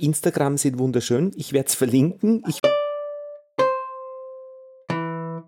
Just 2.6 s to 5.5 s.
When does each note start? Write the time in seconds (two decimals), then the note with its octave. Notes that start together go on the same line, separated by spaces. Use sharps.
2.64 D5
3.59 C5
4.90 E3